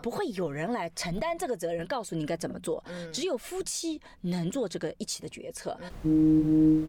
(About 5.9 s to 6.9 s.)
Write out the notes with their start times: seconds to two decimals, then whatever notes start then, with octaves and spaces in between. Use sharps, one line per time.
6.04 D#3
6.43 D#3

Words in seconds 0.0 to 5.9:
不会。会有人来承担这个责任，告诉你该怎么做。只有夫妻能做这个一起的决策。